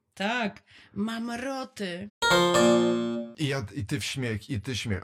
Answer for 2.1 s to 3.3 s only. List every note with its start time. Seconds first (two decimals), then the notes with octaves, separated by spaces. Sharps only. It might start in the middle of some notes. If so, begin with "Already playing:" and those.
2.22 A#4
2.31 F3 C5
2.54 A#2 D5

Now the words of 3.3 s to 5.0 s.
I, ja, I ty w śmiech, i ty śmiech.